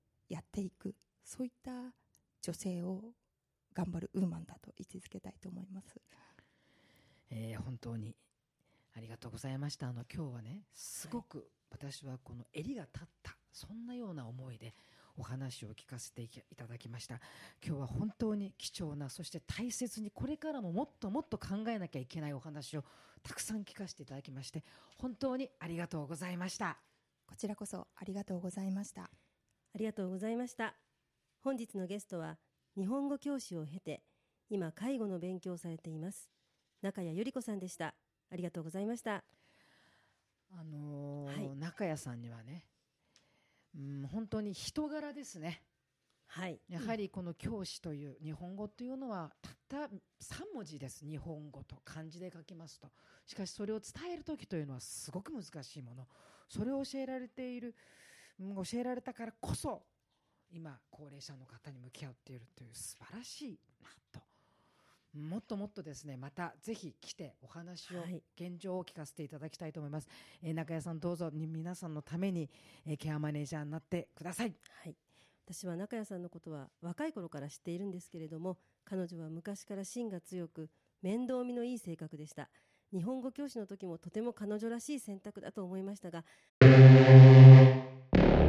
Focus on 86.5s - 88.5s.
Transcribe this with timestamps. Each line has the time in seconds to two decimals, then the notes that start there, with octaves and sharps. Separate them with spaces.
86.61 C3
88.13 D1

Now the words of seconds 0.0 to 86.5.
やっていくそういった女性を頑張るウーマンだと位置づけたいと思います、えー、本当にありがとうございました。あの今日はねすごく私はこの襟が立ったそんなような思いでお話を聞かせていただきました。今日は本当に貴重なそして大切にこれからももっともっと考えなきゃいけないお話をたくさん聞かせていただきまして本当にありがとうございました。こちらこそありがとうございました。ありがとうございました。本日のゲストは日本語教師を経て今介護の勉強をされています中谷由里子さんでした。ありがとうございました。あのーはい、中谷さんにはねうん本当に人柄ですね。はい、やはりこの教師という日本語というのはたった3文字です。日本語と漢字で書きますと。しかしそれを伝える時というのはすごく難しいもの。それを教えられている教えられたからこそ今高齢者の方に向き合っているという素晴らしいなと。もっともっとですねまたぜひ来てお話を、はい、現状を聞かせていただきたいと思います、えー、中谷さんどうぞ皆さんのために、えー、ケアマネージャーになってください。はい私は中谷さんのことは若い頃から知っているんですけれども彼女は昔から芯が強く面倒見のいい性格でした。日本語教師の時もとても彼女らしい選択だと思いましたが